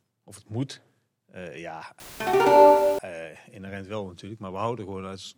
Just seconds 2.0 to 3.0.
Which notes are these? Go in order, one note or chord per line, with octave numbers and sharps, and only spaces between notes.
A3
F#4
G4
A#4
D4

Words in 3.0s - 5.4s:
uh, inherent wel natuurlijk. Maar we houden gewoon uit